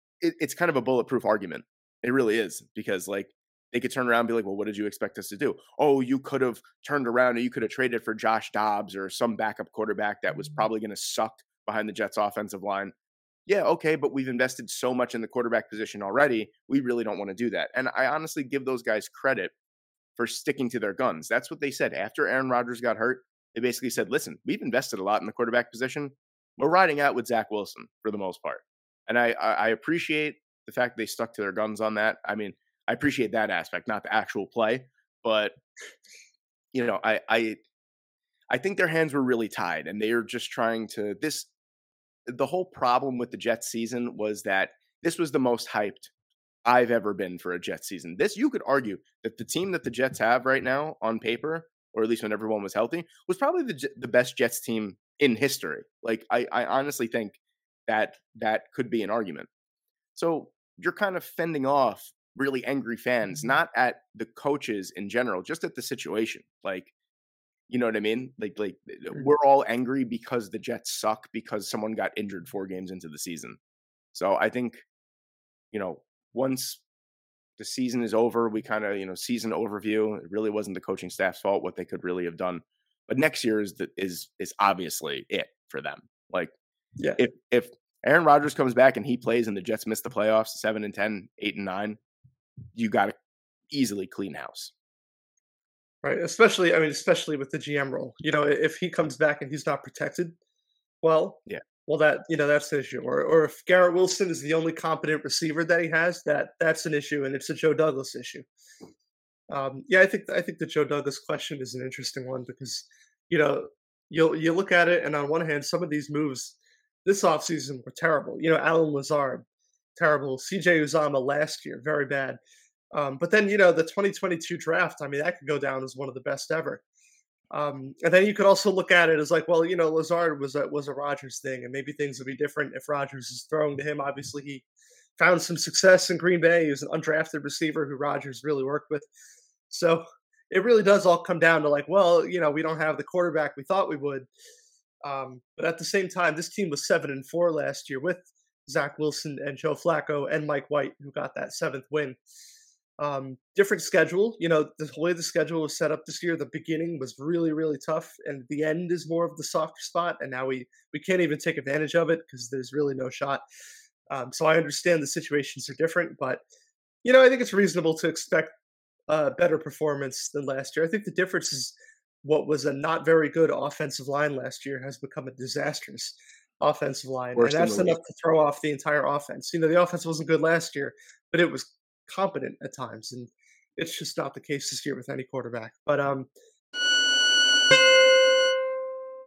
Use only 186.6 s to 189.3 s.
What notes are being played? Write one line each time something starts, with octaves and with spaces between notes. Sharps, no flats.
F#6
C5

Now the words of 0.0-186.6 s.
it, it's kind of a bulletproof argument. It really is because like they could turn around and be like, well, what did you expect us to do? Oh, you could have turned around and you could have traded for Josh Dobbs or some backup quarterback that was mm-hmm. probably going to suck behind the Jets offensive line. Yeah, okay, but we've invested so much in the quarterback position already. We really don't want to do that. And I honestly give those guys credit for sticking to their guns. That's what they said. After Aaron Rodgers got hurt, they basically said, listen, we've invested a lot in the quarterback position. We're riding out with Zach Wilson for the most part. And I, I, I appreciate the fact they stuck to their guns on that. I mean, I appreciate that aspect, not the actual play, but you know, I I I think their hands were really tied and they are just trying to this the whole problem with the Jets season was that this was the most hyped I've ever been for a Jets season. This you could argue that the team that the Jets have right now on paper, or at least when everyone was healthy, was probably the the best Jets team in history. Like I I honestly think that that could be an argument. So you're kind of fending off really angry fans, not at the coaches in general, just at the situation. Like, you know what I mean? Like, like Mhm. we're all angry because the Jets suck because someone got injured four games into the season. So I think, you know, once the season is over, we kind of, you know, season overview. It really wasn't the coaching staff's fault what they could really have done. But next year is the, is is obviously it for them. Like Yeah. if if Aaron Rodgers comes back and he plays and the Jets miss the playoffs, seven and 10, 8 and nine, you got to easily clean house. Right. Especially, I mean, especially with the GM role. You know, if he comes back and he's not protected, well, Yeah. Well, that you know that's an issue. Or, or if Garrett Wilson is the only competent receiver that he has, that that's an issue, and it's a Joe Douglas issue. Um, yeah, I think I think the Joe Douglas question is an interesting one because you know you'll you look at it, and on one hand, some of these moves this offseason were terrible. You know, Allen Lazard, terrible. CJ Uzomah last year, very bad. Um, but then you know the 2022 draft. I mean, that could go down as one of the best ever. Um, and then you could also look at it as like, well, you know, Lazard was a was a Rodgers thing, and maybe things would be different if Rodgers is throwing to him. Obviously, he found some success in Green Bay. He was an undrafted receiver who Rodgers really worked with. So it really does all come down to like, well, you know, we don't have the quarterback we thought we would. Um, but at the same time, this team was seven and four last year with Zach Wilson and Joe Flacco and Mike White, who got that seventh win. Um, different schedule, you know, the way the schedule was set up this year, the beginning was really, really tough, and the end is more of the softer spot. And now we we can't even take advantage of it because there's really no shot. Um, so I understand the situations are different, but you know, I think it's reasonable to expect a better performance than last year. I think the difference is what was a not very good offensive line last year has become a disastrous offensive line, Worst and that's league. enough to throw off the entire offense. You know, the offense wasn't good last year, but it was competent at times, and it's just not the case this year with any quarterback. But um,